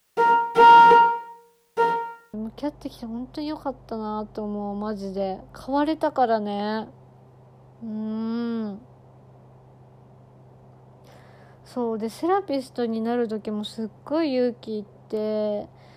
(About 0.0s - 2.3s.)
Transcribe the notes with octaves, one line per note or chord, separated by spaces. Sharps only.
A#4
A#4
A#4